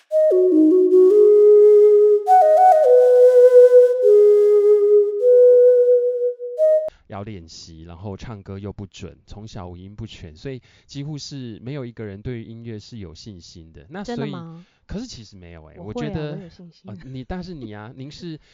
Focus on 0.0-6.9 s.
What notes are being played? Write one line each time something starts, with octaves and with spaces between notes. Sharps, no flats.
D#5
F#4
D#4
F#4
F#4
G#4
F#5
D#5
F#5
D#5
B4
G#4
B4
D#5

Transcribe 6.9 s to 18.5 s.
要练习，然后唱歌又不准，从小五音不全，所以几乎是没有一个人对于音乐是有信心的。那所以？可是其实没有哎、欸，我，觉得你但是你啊，您是